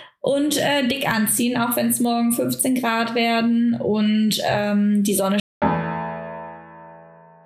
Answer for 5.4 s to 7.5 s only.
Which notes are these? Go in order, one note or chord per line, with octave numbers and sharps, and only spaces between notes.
E2 A3